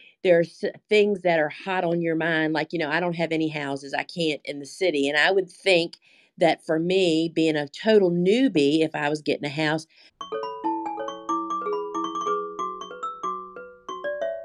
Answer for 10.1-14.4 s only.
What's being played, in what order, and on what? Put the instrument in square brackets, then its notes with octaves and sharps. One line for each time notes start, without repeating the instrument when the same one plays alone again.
[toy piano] C#6
A4 C#5
B5
E4 A5
G#5
A4 C#5
C#6
E4 D6
D6
G#4 B4
B5
E4 D6
C#6
D6
C#6
G#4 B4 D6
F#4 D6
C#6
B4
E6
F#4 D6
B4
F#4 C#6
D5
C#5 E5